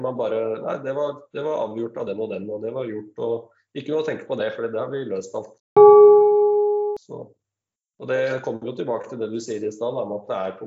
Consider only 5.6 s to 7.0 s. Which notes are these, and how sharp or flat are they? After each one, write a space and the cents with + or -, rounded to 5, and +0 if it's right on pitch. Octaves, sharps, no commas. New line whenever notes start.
G#4 +0 G#5 +0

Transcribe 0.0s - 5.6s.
Man bare Nei, det var, det var, avgjort av den og den, og det var gjort. og Ikke noe å tenke på det, for det har vi løst alt.